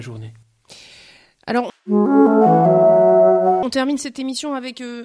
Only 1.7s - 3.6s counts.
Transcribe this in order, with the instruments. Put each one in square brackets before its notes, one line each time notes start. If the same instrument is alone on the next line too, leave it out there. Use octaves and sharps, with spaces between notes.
[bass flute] G#3 [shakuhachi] F#4
[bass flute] C#4
[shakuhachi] A4
[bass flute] A3
[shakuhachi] F#5
[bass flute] E3
[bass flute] F#3 [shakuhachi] E5
[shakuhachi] F#5